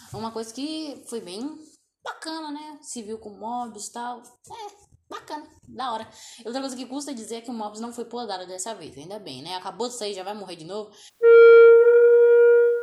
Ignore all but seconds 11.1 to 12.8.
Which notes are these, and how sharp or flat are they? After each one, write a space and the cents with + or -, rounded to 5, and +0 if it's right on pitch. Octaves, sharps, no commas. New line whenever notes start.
A#4 -10
A#4 +30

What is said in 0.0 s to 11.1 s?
Uma coisa que foi bem bacana, né? Se viu com o Mobius e tal. É, bacana, da hora. Outra coisa que custa dizer é que o Mobius não foi podado dessa vez, ainda bem, né? Acabou de sair, já vai morrer de novo.